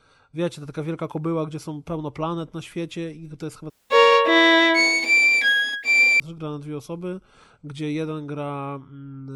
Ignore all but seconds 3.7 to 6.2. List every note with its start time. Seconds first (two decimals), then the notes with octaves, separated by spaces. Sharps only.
3.92 A#4 C#5
4.27 E4
4.76 C#7
5.06 D7
5.43 G#6
5.85 D7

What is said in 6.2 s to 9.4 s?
też gra na dwie osoby, gdzie jeden gra